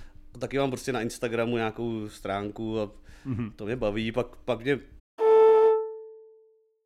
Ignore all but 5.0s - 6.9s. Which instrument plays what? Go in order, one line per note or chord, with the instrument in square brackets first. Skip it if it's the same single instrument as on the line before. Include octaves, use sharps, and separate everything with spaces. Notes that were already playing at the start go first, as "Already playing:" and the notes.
[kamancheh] A4